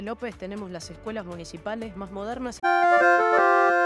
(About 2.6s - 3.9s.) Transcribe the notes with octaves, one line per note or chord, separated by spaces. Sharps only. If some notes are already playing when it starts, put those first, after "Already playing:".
F4 G5
F5
D5
F4 C5
A4
D5
G4 C5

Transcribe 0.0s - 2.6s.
López tenemos las escuelas municipales más modernas